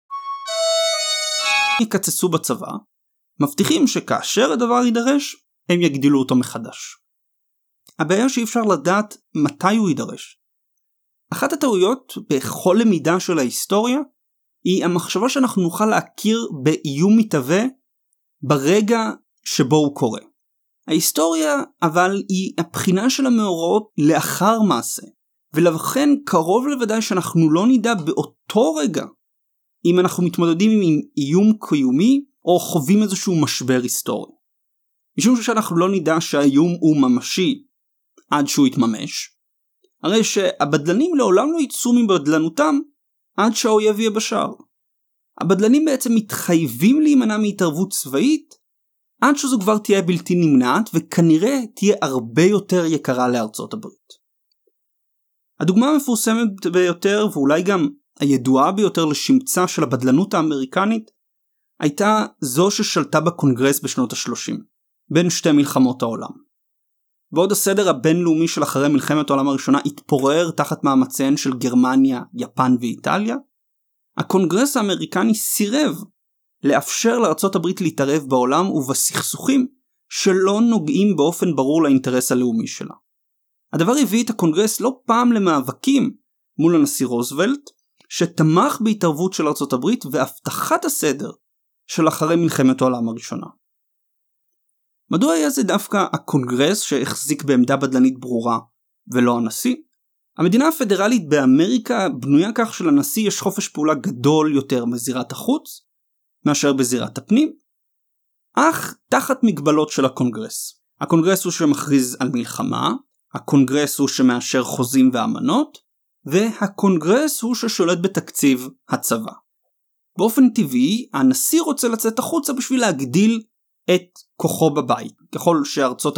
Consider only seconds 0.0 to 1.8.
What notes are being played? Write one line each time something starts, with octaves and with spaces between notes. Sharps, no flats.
C#6
E5 F#5
D#5
G#5 C#6 E6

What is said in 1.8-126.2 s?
יקצצו בצבא, מבטיחים שכאשר הדבר יידרש, הם יגדילו אותו מחדש. הבעיה שאי אפשר לדעת מתי הוא יידרש. אחת הטעויות בכל למידה של ההיסטוריה היא המחשבה שאנחנו נוכל להכיר באיום מתהווה ברגע שבו הוא קורה. ההיסטוריה אבל היא הבחינה של המאורעות לאחר מעשה, ולכן קרוב לוודאי שאנחנו לא נדע באותו רגע אם אנחנו מתמודדים עם איום קיומי או חווים איזשהו משבר היסטורי. משום שאנחנו לא נדע שהאיום הוא ממשי עד שהוא יתממש, הרי שהבדלנים לעולם לא יצאו מבדלנותם עד שהאויב יהיה בשער. הבדלנים בעצם מתחייבים להימנע מהתערבות צבאית עד שזו כבר תהיה בלתי נמנעת וכנראה תהיה הרבה יותר יקרה לארצות הברית. הדוגמה המפורסמת ביותר ואולי גם הידועה ביותר לשמצה של הבדלנות האמריקנית הייתה זו ששלטה בקונגרס בשנות ה-30, בין שתי מלחמות העולם. בעוד הסדר הבינלאומי של אחרי מלחמת העולם הראשונה התפורר תחת מאמציהן של גרמניה, יפן ואיטליה, הקונגרס האמריקני סירב לאפשר לארצות הברית להתערב בעולם ובסכסוכים שלא נוגעים באופן ברור לאינטרס הלאומי שלה. הדבר הביא את הקונגרס לא פעם למאבקים מול הנשיא רוזוולט, שתמך בהתערבות של ארצות הברית והבטחת הסדר של אחרי מלחמת העולם הראשונה. מדוע היה זה דווקא הקונגרס שהחזיק בעמדה בדלנית ברורה ולא הנשיא? המדינה הפדרלית באמריקה בנויה כך שלנשיא יש חופש פעולה גדול יותר בזירת החוץ מאשר בזירת הפנים, אך תחת מגבלות של הקונגרס. הקונגרס הוא שמכריז על מלחמה, הקונגרס הוא שמאשר חוזים ואמנות, והקונגרס הוא ששולט בתקציב הצבא. באופן טבעי, הנשיא רוצה לצאת החוצה בשביל להגדיל את כוחו בבית. ככל שארצות